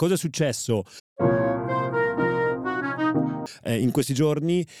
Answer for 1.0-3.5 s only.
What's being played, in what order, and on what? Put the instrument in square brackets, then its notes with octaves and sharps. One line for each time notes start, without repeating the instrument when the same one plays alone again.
[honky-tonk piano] C2 A#2 F3 A#3 [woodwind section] C#5
[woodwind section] C5
A#4
[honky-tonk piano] C3 F3 C4 D#4 [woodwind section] A#4
[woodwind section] F#4
C#4
D#4
[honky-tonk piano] C3 D#3 A#3 D#4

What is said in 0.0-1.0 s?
Cosa è successo